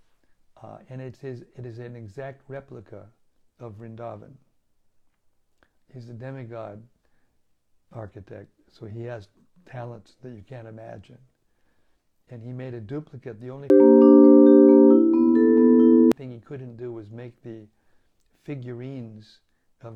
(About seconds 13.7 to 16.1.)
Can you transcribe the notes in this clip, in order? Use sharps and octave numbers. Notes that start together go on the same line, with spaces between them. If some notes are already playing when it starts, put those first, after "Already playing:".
Already playing: D4 G4 C5
A#3
D4
C5
G4
A#3
E4
B3
A4
B3
E4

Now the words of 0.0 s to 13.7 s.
uh, and it is it is an exact replica of Vrindavan. He's a demigod architect, so he has talents that you can't imagine. And he made a duplicate. The only